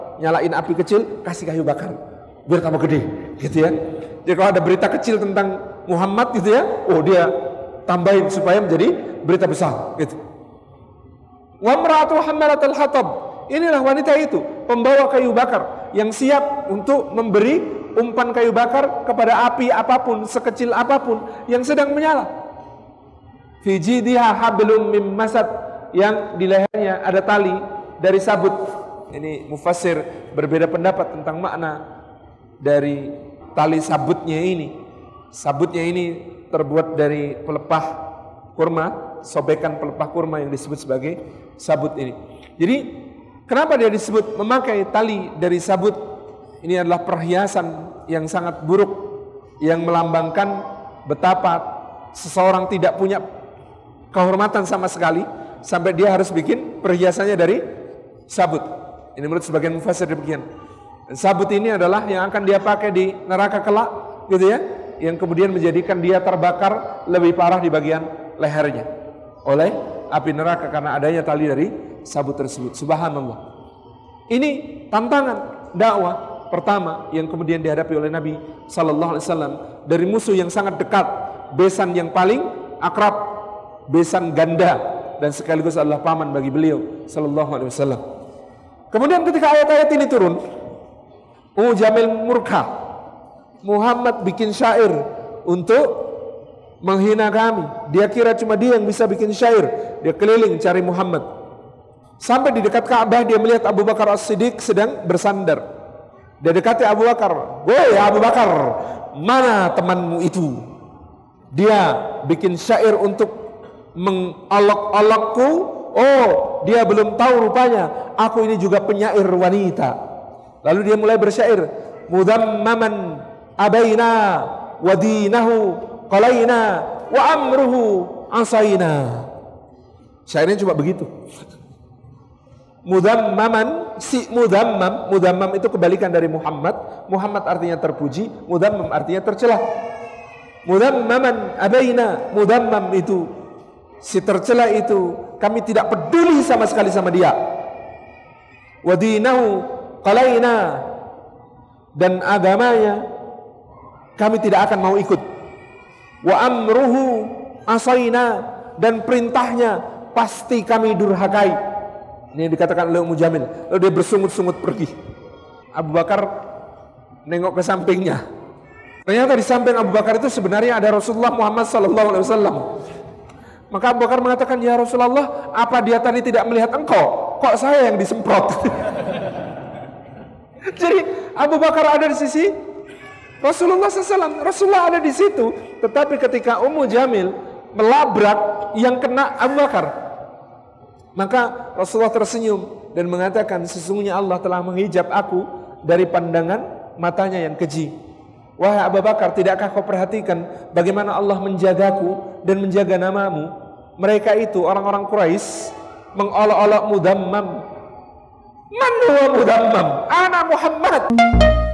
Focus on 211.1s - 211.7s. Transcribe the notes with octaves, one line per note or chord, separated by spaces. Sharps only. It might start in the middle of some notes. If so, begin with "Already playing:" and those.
Already playing: A#3
F5
A#1
D#5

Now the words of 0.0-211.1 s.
nyalain api kecil, kasih kayu bakar biar tambah gede, gitu ya. Jadi kalau ada berita kecil tentang Muhammad gitu ya, oh dia tambahin supaya menjadi berita besar, gitu. Hatab. Inilah wanita itu, pembawa kayu bakar yang siap untuk memberi umpan kayu bakar kepada api apa pun, sekecil apa pun yang sedang menyala. Fiji dia hablum mim yang di lehernya ada tali dari sabut. Ini mufasir berbeda pendapat tentang makna dari tali sabutnya ini. Sabutnya ini terbuat dari pelepah kurma, sobekan pelepah kurma yang disebut sebagai sabut ini. Jadi kenapa dia disebut memakai tali dari sabut ini adalah perhiasan yang sangat buruk yang melambangkan betapa seseorang tidak punya kehormatan sama sekali sampai dia harus bikin perhiasannya dari sabut. Ini menurut sebagian mufasir demikian. Dan sabut ini adalah yang akan dia pakai di neraka kelak, gitu ya, yang kemudian menjadikan dia terbakar lebih parah di bagian lehernya oleh api neraka karena adanya tali dari sabut tersebut. Subhanallah. Ini tantangan dakwah pertama yang kemudian dihadapi oleh Nabi Sallallahu Alaihi Wasallam dari musuh yang sangat dekat, besan yang paling akrab, besan ganda dan sekaligus adalah paman bagi beliau Sallallahu Alaihi Wasallam. Kemudian ketika ayat-ayat ini turun, Oh Jamil murka, Muhammad bikin syair untuk menghina kami. Dia kira cuma dia yang bisa bikin syair. Dia keliling cari Muhammad. Sampai di dekat Ka'bah dia melihat Abu Bakar As-Siddiq sedang bersandar. Dia dekati Abu Bakar. Woi Abu Bakar, mana temanmu itu? Dia bikin syair untuk mengolok-olokku. Oh, dia belum tahu rupanya. Aku ini juga penyair wanita. Lalu dia mulai bersyair. Mudammaman abaina wadinahu qalaina wa amruhu asaina. Syairnya cuma begitu mudammaman si mudammam mudammam itu kebalikan dari Muhammad Muhammad artinya terpuji mudammam artinya tercela mudammaman abaina mudammam itu si tercela itu kami tidak peduli sama sekali sama dia wadinahu qalaina dan agamanya kami tidak akan mau ikut wa amruhu asaina dan perintahnya pasti kami durhakai ini yang dikatakan oleh Ummu Jamil. Lalu dia bersungut-sungut pergi. Abu Bakar nengok ke sampingnya. Ternyata di samping Abu Bakar itu sebenarnya ada Rasulullah Muhammad wasallam. Maka Abu Bakar mengatakan, "Ya Rasulullah, apa dia tadi tidak melihat engkau? Kok saya yang disemprot?" Jadi Abu Bakar ada di sisi Rasulullah SAW. Rasulullah ada di situ. Tetapi ketika Ummu Jamil melabrak yang kena Abu Bakar, maka Rasulullah tersenyum dan mengatakan sesungguhnya Allah telah menghijab aku dari pandangan matanya yang keji. Wahai Abu Bakar, tidakkah kau perhatikan bagaimana Allah menjagaku dan menjaga namamu? Mereka itu orang-orang Quraisy mengolok-olok mudammam. Man huwa mudammam? Ana Muhammad.